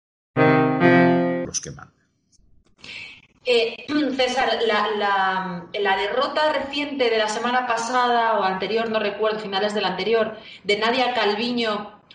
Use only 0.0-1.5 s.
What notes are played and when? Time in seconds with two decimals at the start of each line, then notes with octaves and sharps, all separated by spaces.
0.36 C3 D#3
0.80 C3 F3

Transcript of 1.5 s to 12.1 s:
los que mandan. Eh, César, la, derrota reciente de la semana pasada o anterior, no recuerdo, finales del anterior, de Nadia Calviño